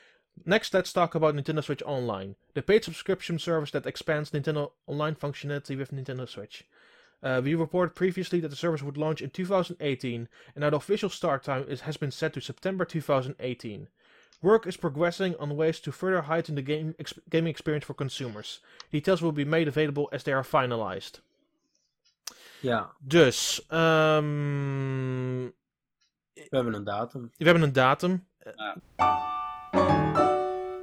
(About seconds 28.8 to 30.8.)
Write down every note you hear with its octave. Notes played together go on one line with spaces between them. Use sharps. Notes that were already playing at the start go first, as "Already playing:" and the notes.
F#5 A5 D6
F#2 C#4 D5 C#6
D#1 G#5
F#4 D5 E6